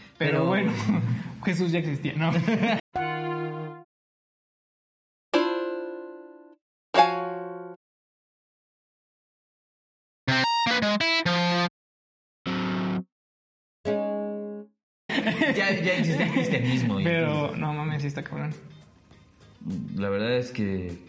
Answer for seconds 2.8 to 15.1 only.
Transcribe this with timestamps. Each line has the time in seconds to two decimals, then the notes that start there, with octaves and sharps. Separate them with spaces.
2.96 D#3 F4 F#5
5.34 D4 E4 F4 C5
6.94 F3 F#4 C#5 F5 G#5
10.28 C3 C4
10.44 A#5
10.67 A#3 B4
10.82 G#3
11.01 E4
11.26 F3
12.47 F#3 C4
13.85 G#3 C#4 D#4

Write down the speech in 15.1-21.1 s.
ya, ya existía el cristianismo. Pero no mames, sí está cabrón. La verdad es que